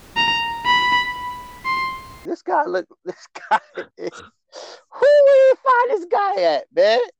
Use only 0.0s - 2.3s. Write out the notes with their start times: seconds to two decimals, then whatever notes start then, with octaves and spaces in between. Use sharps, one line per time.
0.16 A#5
0.66 B5
1.65 C6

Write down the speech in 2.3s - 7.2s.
This guy look this guy is, who we find this guy at, man?